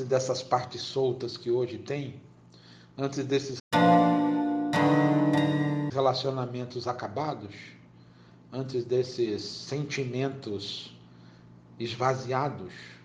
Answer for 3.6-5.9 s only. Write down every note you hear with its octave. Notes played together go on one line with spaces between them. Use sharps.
B2 F3 A#3 D4 F4
D3 D#3 F#3 G#3 B3
D3 A#5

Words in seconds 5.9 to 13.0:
relacionamentos acabados, antes desses sentimentos esvaziados,